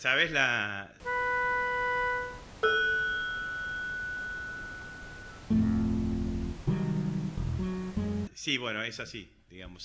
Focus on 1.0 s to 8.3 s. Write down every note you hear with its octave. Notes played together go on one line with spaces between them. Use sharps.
B4
A4 E6 F#6
D1 F2 A2 A3
C3 D#3 F#3 G3
E1
F#3
F#2 G#3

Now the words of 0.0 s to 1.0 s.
sa- sabés la.